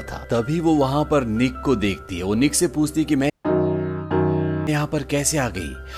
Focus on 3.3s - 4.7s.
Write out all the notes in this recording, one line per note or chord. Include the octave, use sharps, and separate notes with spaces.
F#2 D#3 F#3 D#4
F#2 D#3 F#3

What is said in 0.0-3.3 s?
था। तभी वो वहाँ पर निक को देखती है। वो निक से पूछती कि मैं